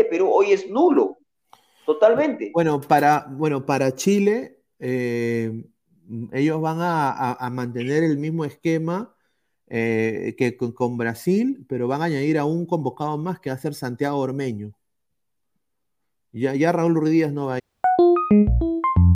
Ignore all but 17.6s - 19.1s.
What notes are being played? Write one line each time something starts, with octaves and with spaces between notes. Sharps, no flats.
F#5
F4
D#6
G#3
A#1
E4
C6
F2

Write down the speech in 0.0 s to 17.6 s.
Perú hoy es nulo, totalmente. Bueno, para, bueno, para Chile, eh, ellos van a, mantener el mismo esquema eh, que con, con Brasil, pero van a añadir a un convocado más que va a ser Santiago Ormeño. Ya, ya Raúl Ruiz Díaz no va a